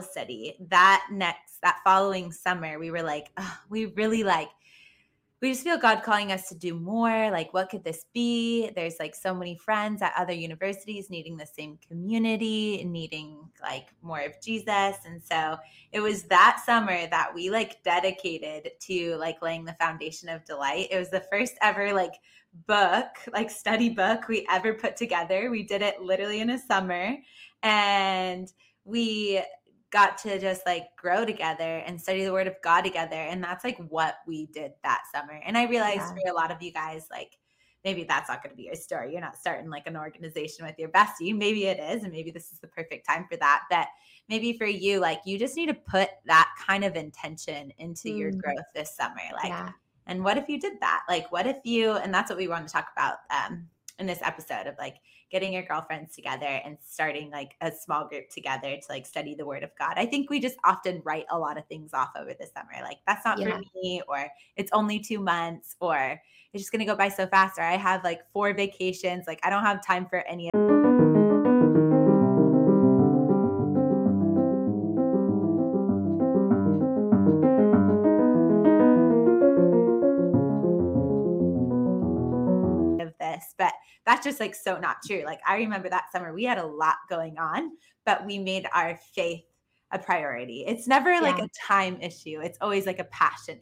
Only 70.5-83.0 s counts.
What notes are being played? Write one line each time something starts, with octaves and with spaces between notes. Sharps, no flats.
G#3
D4
B3
D#3
G#3
D4
B3
D#3
D#3
C4
G3
C3
D#3
C4
G3
C3
D3
C4
G3
G2
D3
C4
G3
G2
E3
C4
G3
G#2
E3
C4
G3
G#2
E3
C4
G3
G2
E3
C4
G3
G2
D#3
C4
G#3
G2
D#3
C4
G#3
G2
G#3
D#4
B3
E3
G#3
D#4
B3
E3
A#3
F4
C#4
F3
A#3
F4
C#4
F3
C#3
G#3
F3
F2
C#3
G#3
F3
F2
B2
B3
F#3
E2
B2
B3
F#3
E2
E3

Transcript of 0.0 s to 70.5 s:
study, that next, that following summer, we were like, oh, we really like, we just feel God calling us to do more. Like, what could this be? There's like so many friends at other universities needing the same community, needing like more of Jesus. And so it was that summer that we like dedicated to like laying the foundation of delight. It was the first ever like book, like study book we ever put together. We did it literally in a summer. And we got to just like grow together and study the word of God together. And that's like what we did that summer. And I realized yeah. for a lot of you guys, like maybe that's not going to be your story. You're not starting like an organization with your bestie. Maybe it is, and maybe this is the perfect time for that. But maybe for you, like you just need to put that kind of intention into mm. your growth this summer. Like, yeah. and what if you did that? Like, what if you, and that's what we want to talk about um, in this episode of like getting your girlfriends together and starting like a small group together to like study the word of God. I think we just often write a lot of things off over the summer. Like that's not yeah. for me or it's only 2 months or it's just going to go by so fast or I have like four vacations. Like I don't have time for any